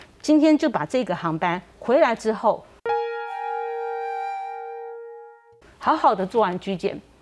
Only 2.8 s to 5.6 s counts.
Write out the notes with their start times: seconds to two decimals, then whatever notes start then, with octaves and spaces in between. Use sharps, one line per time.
2.86 A#4 G#5
3.28 G5